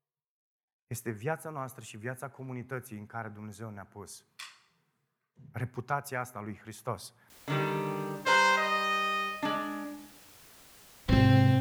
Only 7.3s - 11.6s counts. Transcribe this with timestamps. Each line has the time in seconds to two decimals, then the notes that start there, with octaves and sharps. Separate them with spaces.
7.48 D3 D#3 G3
8.26 G3 B4 C5 A#5
8.58 D#5
9.42 G#3 D4
11.09 G#2 C3 C4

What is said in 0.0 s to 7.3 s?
Este viața noastră și viața comunității în care Dumnezeu ne-a pus. Reputația asta lui Hristos.